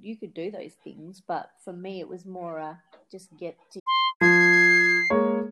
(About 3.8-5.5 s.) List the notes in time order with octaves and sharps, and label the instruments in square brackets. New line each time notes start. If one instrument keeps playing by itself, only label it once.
[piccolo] C6
[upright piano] F3 [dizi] G#6 [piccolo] C7
[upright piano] G#3 A#3 C#5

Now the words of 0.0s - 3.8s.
you could do those things, but for me it was more a just get to